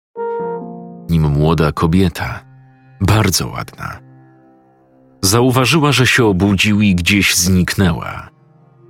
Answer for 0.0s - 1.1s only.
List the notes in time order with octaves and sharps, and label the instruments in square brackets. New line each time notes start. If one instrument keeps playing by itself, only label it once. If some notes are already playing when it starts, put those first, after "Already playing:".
[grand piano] G#3 [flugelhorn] A#4
[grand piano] F3
A#3